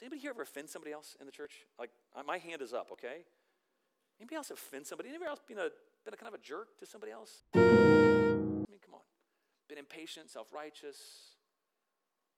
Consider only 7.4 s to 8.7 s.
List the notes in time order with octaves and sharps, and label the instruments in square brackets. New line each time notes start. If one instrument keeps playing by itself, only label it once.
[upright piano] F#2 A#2 [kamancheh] A#4
[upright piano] G#2 B2
D#3